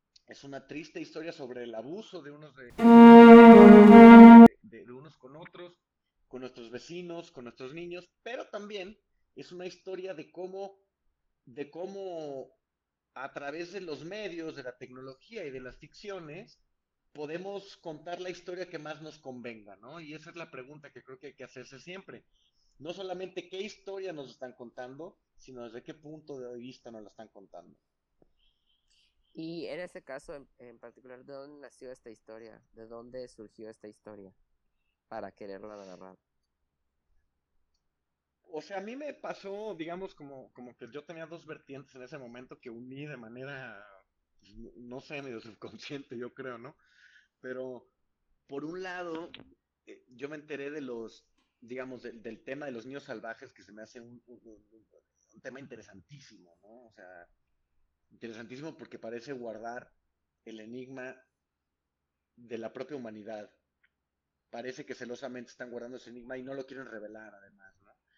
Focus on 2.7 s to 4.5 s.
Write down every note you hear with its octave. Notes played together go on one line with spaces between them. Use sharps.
A#3
G#3
A#3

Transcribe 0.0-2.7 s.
es una triste historia sobre el abuso de unos,